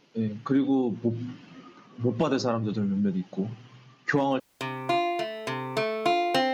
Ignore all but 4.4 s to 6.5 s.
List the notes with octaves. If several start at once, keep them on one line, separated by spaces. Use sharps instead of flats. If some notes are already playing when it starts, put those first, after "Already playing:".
C3
F4
A3
C3
A3
F4
C4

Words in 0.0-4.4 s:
예, 그리고 못, 못 받을 사람들도 몇몇 있고 교황을